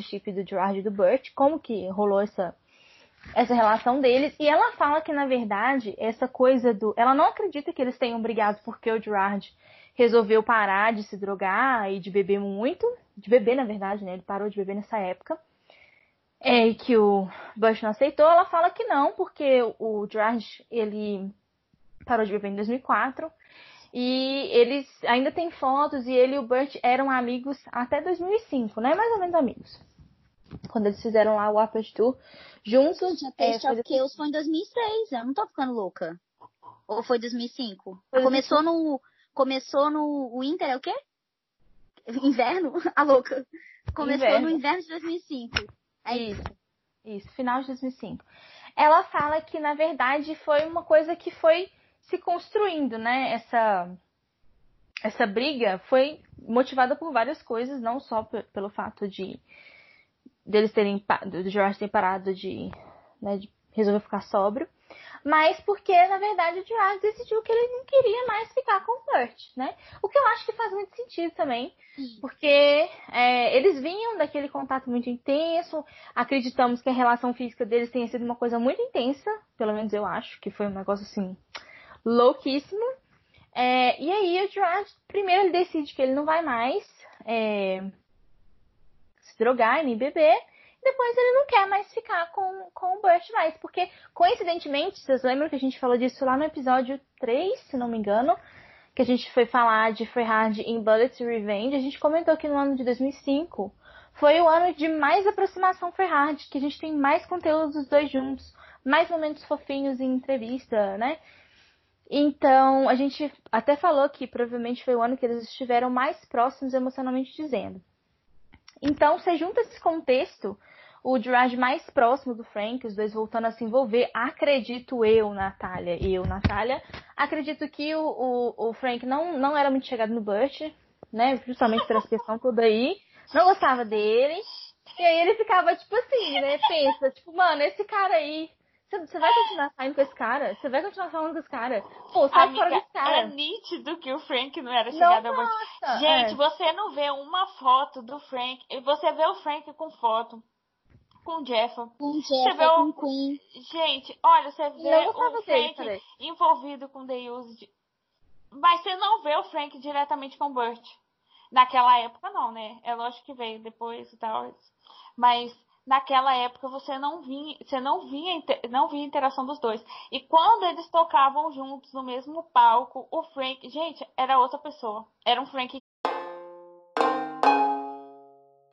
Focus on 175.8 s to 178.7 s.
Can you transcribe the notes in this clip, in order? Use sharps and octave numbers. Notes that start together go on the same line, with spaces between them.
F3
D#3 C4
C#3 G#5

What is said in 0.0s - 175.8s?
chip do Gerard e do Burt, como que rolou essa essa relação deles. E ela fala que, na verdade, essa coisa do. Ela não acredita que eles tenham brigado porque o Gerard resolveu parar de se drogar e de beber muito. De beber, na verdade, né? Ele parou de beber nessa época. É, e que o Bush não aceitou. Ela fala que não, porque o Gerard, ele parou de beber em 2004. E eles ainda têm fotos e ele e o Burt eram amigos até 2005, né? Mais ou menos amigos. quando eles fizeram lá o Warped Tour juntos. Taste é, of Chaos foi em 2006, eu não tô ficando louca. Ou foi 2005? Foi começou no começou no Winter é o quê? Inverno? A louca. Começou inverno. no inverno de 2005. É isso. Isso, final de 2005. Ela fala que na verdade foi uma coisa que foi se construindo, né? Essa essa briga foi motivada por várias coisas, não só pelo fato de deles terem do George ter parado de, né, de resolver ficar sóbrio, mas porque na verdade o George decidiu que ele não queria mais ficar com o Bert, né? O que eu acho que faz muito sentido também, porque é, eles vinham daquele contato muito intenso, acreditamos que a relação física deles tenha sido uma coisa muito intensa, pelo menos eu acho que foi um negócio assim louquíssimo. É, e aí o George primeiro ele decide que ele não vai mais é, se drogar nem beber. Depois ele não quer mais ficar com, com o Burt mais. Porque, coincidentemente, vocês lembram que a gente falou disso lá no episódio 3, se não me engano, que a gente foi falar de Free Hard em Bullet Revenge, a gente comentou que no ano de 2005 foi o ano de mais aproximação Free Hard, que a gente tem mais conteúdo dos dois juntos, mais momentos fofinhos em entrevista, né? Então, a gente até falou que provavelmente foi o ano que eles estiveram mais próximos emocionalmente dizendo. Então, você junta esse contexto, o Gerard mais próximo do Frank, os dois voltando a se envolver, acredito eu, Natália, eu, Natália, acredito que o, o, o Frank não, não era muito chegado no Burt, né, justamente por essa questão toda aí, não gostava dele, e aí ele ficava tipo assim, né, pensa, tipo, mano, esse cara aí, você vai continuar saindo com esse cara? Você vai continuar falando com esse cara? Pô, sai Amiga, fora desse cara. É nítido que o Frank não era chegado não a Gente, é. você não vê uma foto do Frank. Você vê o Frank com foto. Com o Jeff. Com o Jeff, você vê com o Queen. Gente, olha, você vê o Frank envolvido com The Used. Mas você não vê o Frank diretamente com o Burt. Naquela época, não, né? É lógico que veio depois e tal. Mas naquela época você não vinha, você não vinha, não via a interação dos dois. E quando eles tocavam juntos no mesmo palco, o Frank, gente, era outra pessoa. Era um Frank